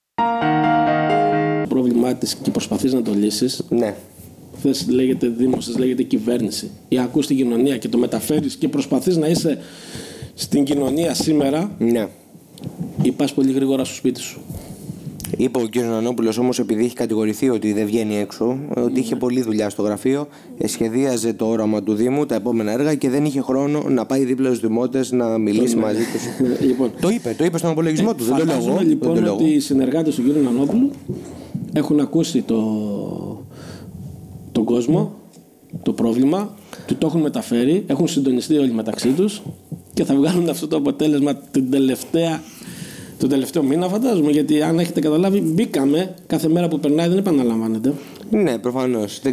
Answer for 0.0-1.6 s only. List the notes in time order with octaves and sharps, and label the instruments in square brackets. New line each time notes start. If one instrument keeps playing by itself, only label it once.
[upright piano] A#3 A#5
D#3 F#5
A#3 F5
D#3 D#5
G#3 F5
D#3